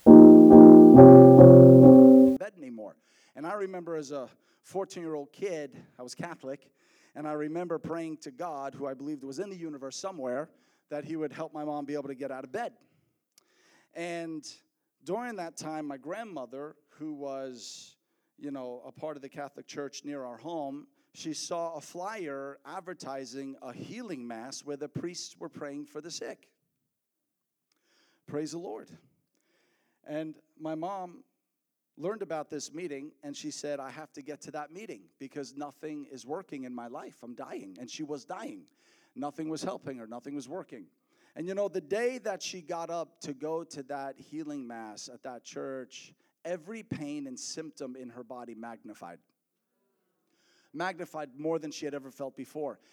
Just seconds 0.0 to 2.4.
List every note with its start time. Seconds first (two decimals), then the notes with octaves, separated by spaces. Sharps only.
0.06 F3 A#3 D#4 G4
0.50 F3 A#3 D#4 G4
0.94 C3 F3 C4 G4 C#5
1.37 C3 F3 C4 G4 C#5
1.81 C4 G4 C#5